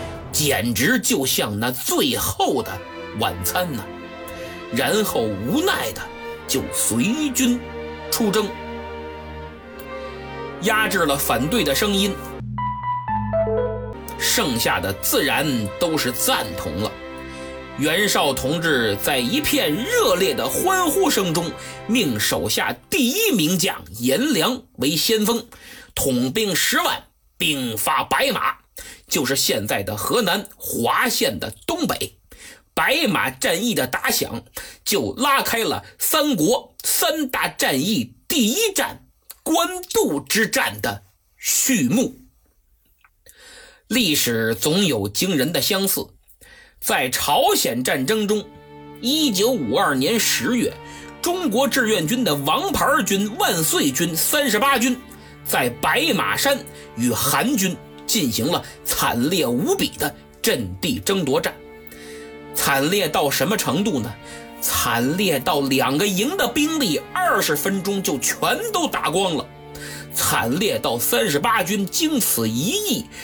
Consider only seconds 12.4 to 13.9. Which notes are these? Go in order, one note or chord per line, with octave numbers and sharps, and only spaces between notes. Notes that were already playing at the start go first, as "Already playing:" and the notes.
Already playing: B1 B2 G#3
B5
B5
B1 A2 G#3 A5
E5
A4
B4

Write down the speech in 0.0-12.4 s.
简直就像那最后的晚餐呢。然后无奈的就随军出征，压制了反对的声音，